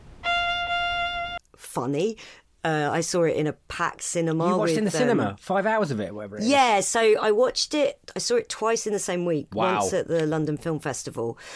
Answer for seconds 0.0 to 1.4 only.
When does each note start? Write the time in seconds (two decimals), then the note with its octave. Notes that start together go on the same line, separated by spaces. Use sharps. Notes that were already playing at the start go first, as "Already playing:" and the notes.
0.24 F5
0.67 F5